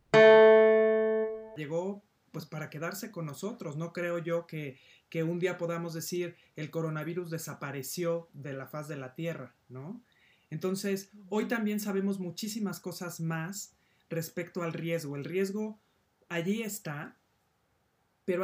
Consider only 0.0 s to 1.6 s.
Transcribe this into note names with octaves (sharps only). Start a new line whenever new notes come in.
A3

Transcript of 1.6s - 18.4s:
llegó pues para quedarse con nosotros. No creo yo que, que, un día podamos decir el coronavirus desapareció de la faz de la Tierra, ¿no? Entonces, hoy también sabemos muchísimas cosas más respecto al riesgo. El riesgo allí está, pero